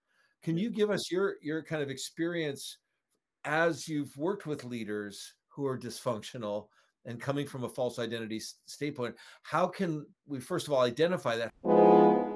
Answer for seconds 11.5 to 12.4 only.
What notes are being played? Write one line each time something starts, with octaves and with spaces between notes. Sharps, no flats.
F3 G#3 B3 D#4 E4 C5